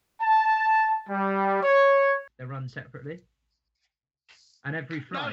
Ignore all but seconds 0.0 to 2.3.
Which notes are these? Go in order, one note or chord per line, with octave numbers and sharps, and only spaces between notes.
A5
G3
C#5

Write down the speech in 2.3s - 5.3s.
They're run separately. And every flight.